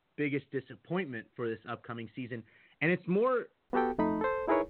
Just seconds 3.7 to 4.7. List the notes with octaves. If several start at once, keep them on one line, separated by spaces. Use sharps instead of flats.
B3 F#4 G4 A4 G5
F2 A3 D#4 B5
A4 C5
D#4 E4 G#4 A#4 B4 C#5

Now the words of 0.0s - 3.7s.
biggest disappointment for this upcoming season, and it's more